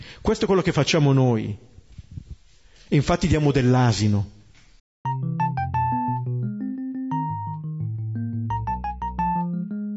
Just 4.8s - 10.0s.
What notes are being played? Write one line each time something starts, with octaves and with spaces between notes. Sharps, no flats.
C3 A#5
E3
C3 A5
F2 G5
B2 A5
B3
B2
B2
G#3
C4
C4
C4
D#3 A#5
G#2
D#3
D#3
A2
A2
A#3
A2
B1 A#5
B1 A5
B1 G#5
B1 A#5
F3 A5
F3
G#3
G#3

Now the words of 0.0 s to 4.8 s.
Questo è quello che facciamo noi. Infatti diamo dell'asino.